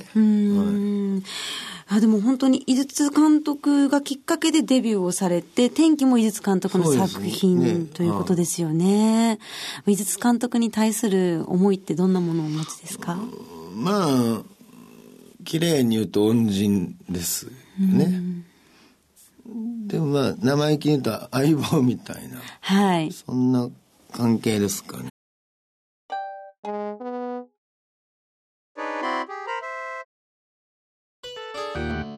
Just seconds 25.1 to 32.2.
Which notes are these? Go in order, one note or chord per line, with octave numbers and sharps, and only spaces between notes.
D5 G5
G#3 G#4
B3
D4 D#4 G#4 B4 C#5 D5
C4 E4 F#4 D5 B5 C6
G4 G#4
A#4 C5 A#5 B5
C5 E5
B4
A4
D4 G#4
D#2 A#2 G4 F#5
D2